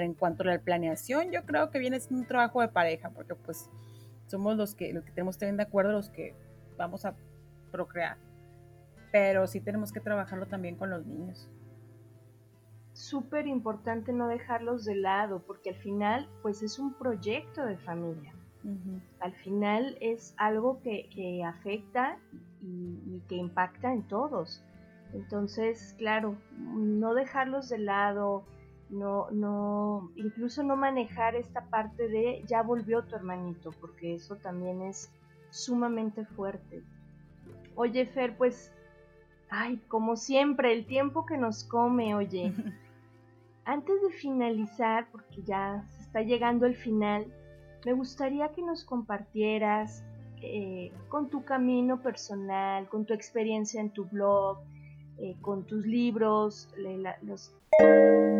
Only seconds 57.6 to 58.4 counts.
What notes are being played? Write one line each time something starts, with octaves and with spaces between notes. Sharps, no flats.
D#5
G#3 D#4 A#4 C#5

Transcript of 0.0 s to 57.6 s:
En cuanto a la planeación, yo creo que viene siendo un trabajo de pareja, porque pues somos los que, los que tenemos que tener de acuerdo, los que vamos a procrear pero sí tenemos que trabajarlo también con los niños. Súper importante no dejarlos de lado, porque al final, pues es un proyecto de familia. Al final es algo que, afecta y, que impacta en todos. Entonces, claro, no dejarlos de lado, no, no, incluso no manejar esta parte de ya volvió tu hermanito, porque eso también es sumamente fuerte. Oye, Fer, pues Ay, como siempre, el tiempo que nos come, oye. Antes de finalizar, porque ya se está llegando el final, me gustaría que nos compartieras eh, con tu camino personal, con tu experiencia en tu blog, eh, con tus libros, los